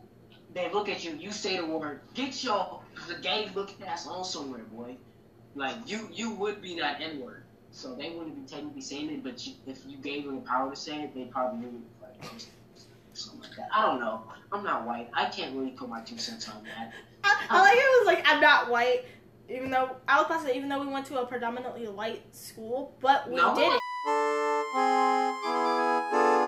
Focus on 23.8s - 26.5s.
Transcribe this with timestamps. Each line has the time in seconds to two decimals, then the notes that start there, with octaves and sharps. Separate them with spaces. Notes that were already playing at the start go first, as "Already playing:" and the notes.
Already playing: B5
24.06 D4 A4 C6
24.74 C4 G#4
25.43 B3 E4 G#4 D6
25.54 C6
25.65 D6
25.77 G#5
26.11 B3 D4 F4 G#4 A4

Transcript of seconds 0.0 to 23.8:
they look at you, you say the word, get your, the gay looking ass on somewhere, boy. Like, you, you would be that N word, so they wouldn't be technically saying it, but you, if you gave them the power to say it, they probably would, like, something like that. I don't know. I'm not white. I can't really put my two cents on that. I, I like it was like I'm not white, even though I was about to say even though we went to a predominantly white school, but we No, didn't.